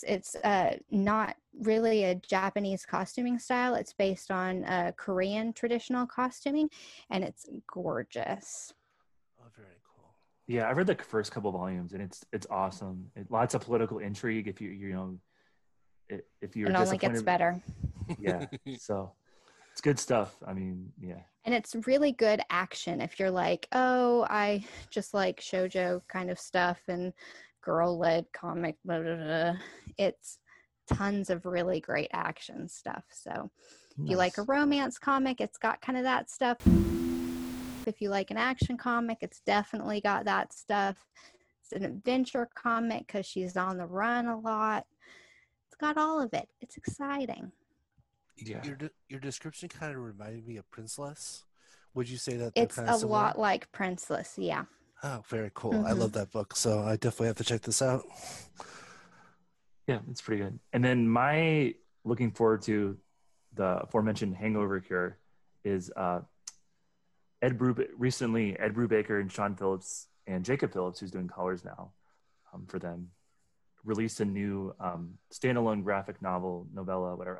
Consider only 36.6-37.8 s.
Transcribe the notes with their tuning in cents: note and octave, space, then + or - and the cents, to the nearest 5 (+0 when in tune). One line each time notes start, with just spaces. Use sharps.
B3 +45 E4 +40